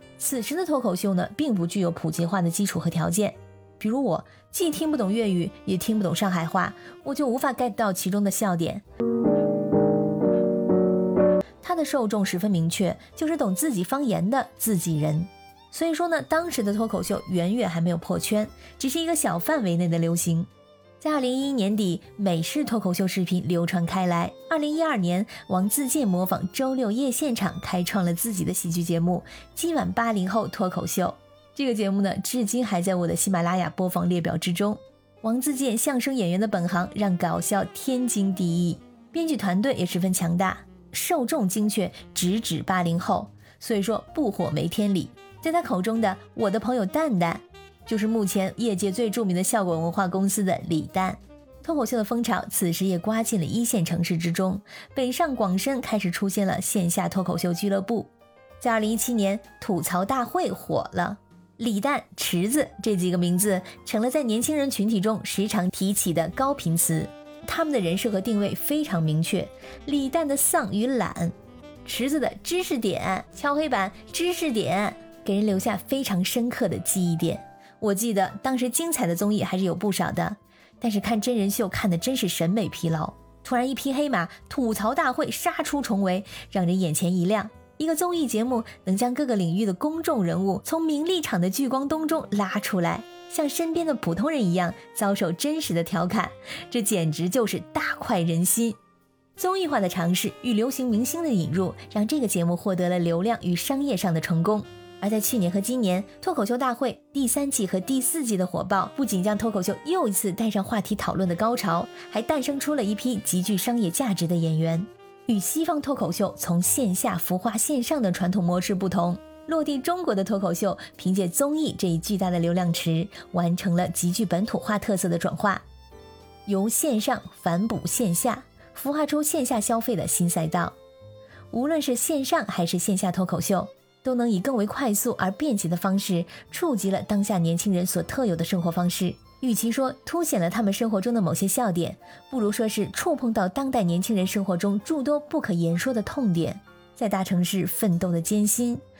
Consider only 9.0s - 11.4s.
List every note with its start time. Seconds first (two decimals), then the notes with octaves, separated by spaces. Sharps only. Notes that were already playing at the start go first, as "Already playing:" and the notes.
Already playing: B2 A#3
9.23 D#3 G#3 D4
9.72 D#3 G#3 D4
10.21 F#3 A#3 D4
10.69 F#3 A#3 D4
11.16 F#3 D4 F#4 D5